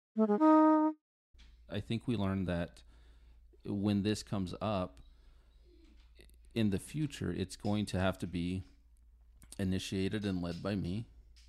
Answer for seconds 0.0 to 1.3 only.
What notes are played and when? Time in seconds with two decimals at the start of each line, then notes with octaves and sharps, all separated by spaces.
0.16 A3
0.28 G#3
0.39 D#4